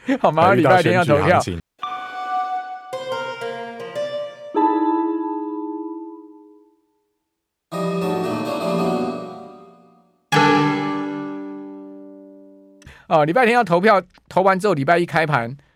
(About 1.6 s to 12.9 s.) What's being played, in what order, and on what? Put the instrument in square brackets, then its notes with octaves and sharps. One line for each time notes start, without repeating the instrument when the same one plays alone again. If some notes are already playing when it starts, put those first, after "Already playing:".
[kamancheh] F#5 [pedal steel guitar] D6
[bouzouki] C5
A#4
A#3
F3
D5
[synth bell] D#4 E4 G#4 A5 B5
[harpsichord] E3 F3 G3 D#5
D2 G#2 F#3 A5
A#2 D#3 A3 A#3
A#3 C#4 D4 E4
C#3 E3 F3 G3 A3 A#3
G2 B2 A#3 B3
[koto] G3 D4 [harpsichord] A4 G5 G#5